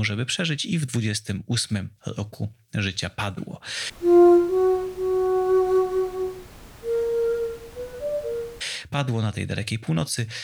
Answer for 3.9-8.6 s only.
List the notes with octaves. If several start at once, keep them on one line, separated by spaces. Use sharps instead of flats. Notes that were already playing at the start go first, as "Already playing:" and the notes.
F4
F#4
F#4
A#4
B4
D5
A#4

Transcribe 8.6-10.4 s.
Padło na tej dalekiej północy,